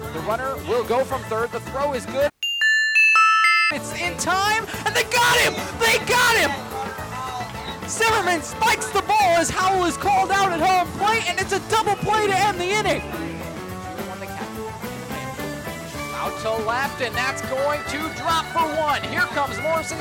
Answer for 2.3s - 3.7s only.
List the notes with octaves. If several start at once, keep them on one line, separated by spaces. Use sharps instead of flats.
F7
A6
E7
E6
C7